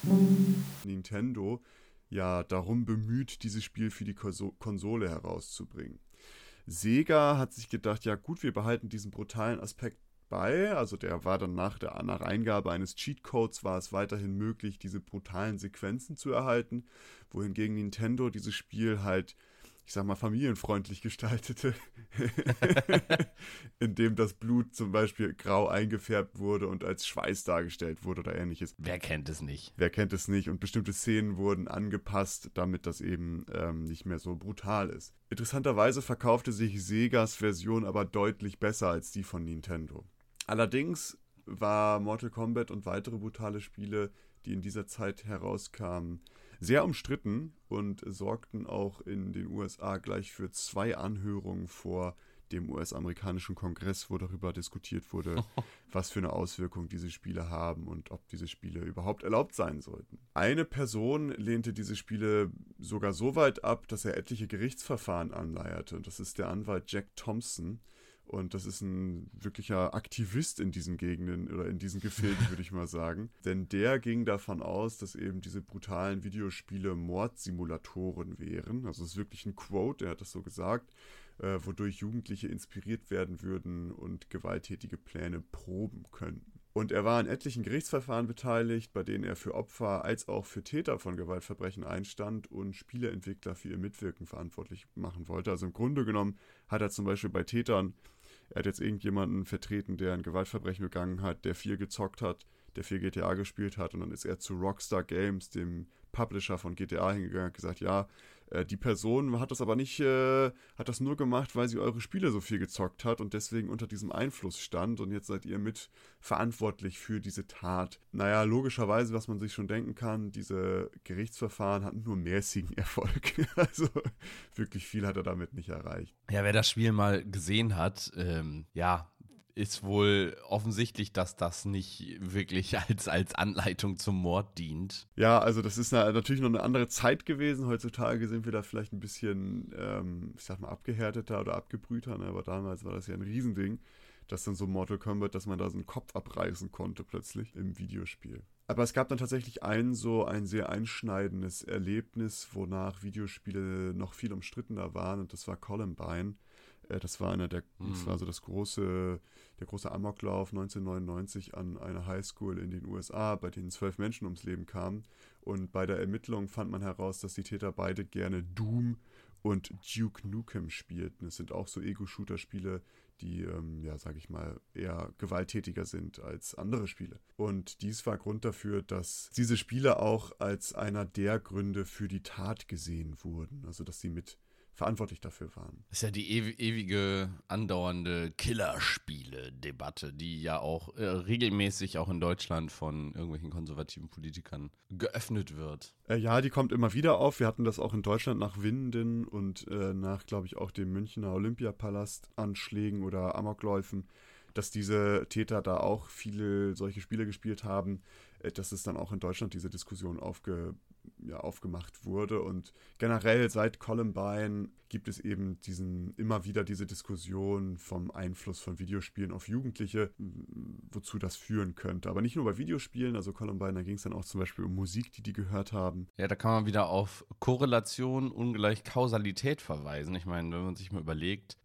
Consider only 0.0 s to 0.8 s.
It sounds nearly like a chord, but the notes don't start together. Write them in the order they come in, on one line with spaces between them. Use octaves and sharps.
C#3 F#3 G3